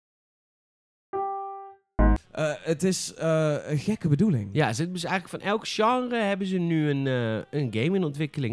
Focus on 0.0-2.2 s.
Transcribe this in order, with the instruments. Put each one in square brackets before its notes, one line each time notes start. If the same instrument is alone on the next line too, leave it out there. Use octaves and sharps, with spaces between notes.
[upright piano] G4
[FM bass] G#1 [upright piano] G#2